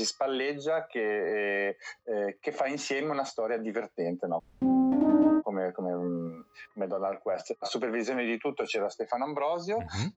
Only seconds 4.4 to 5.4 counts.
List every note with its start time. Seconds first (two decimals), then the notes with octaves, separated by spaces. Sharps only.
4.62 C4
4.92 D4
5.01 D#4
5.09 D4
5.22 D#4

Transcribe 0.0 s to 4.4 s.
spalleggia che, eh, eh, che fa insieme una storia divertente no?